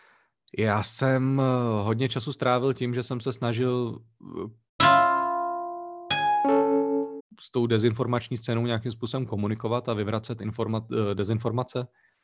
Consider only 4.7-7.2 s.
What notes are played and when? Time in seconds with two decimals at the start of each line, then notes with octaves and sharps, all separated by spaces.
4.80 E4 F4
6.10 G#5
6.45 C#4 A4